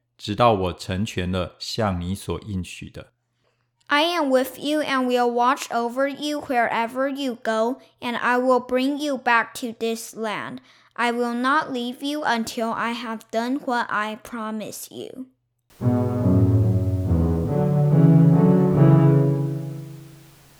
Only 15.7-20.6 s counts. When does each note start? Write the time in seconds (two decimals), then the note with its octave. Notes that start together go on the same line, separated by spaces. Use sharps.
15.80 G#2 B2
16.23 F#2 A2
16.64 F#2
17.06 E2 G#2
17.48 D3 F#3
17.90 C#3 E3
18.32 D3 F#3
18.73 C#3 E3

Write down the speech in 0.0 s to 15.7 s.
直到我成全了向你所应许的。I am with you and will watch over you wherever you go, and I will bring you back to this land. I will not leave you until I have done what I promise you.